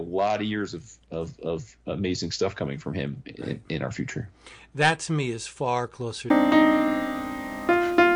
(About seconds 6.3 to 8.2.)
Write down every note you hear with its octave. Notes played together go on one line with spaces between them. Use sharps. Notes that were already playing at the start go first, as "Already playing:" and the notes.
Already playing: C4 D4 D#4
D#4
F4
F4